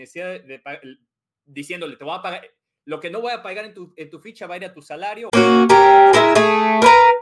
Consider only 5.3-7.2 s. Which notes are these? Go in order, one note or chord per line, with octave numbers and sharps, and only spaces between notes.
A#3 C#4 F#4
C#4 G4 A#4
G#3 E4 A#4 E5
A3 G#4
A#4 B4 A#5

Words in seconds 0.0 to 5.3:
necesidad de, diciéndole, te voy a pagar, lo que no voy a pagar en tu, en tu ficha va a ir a tu salario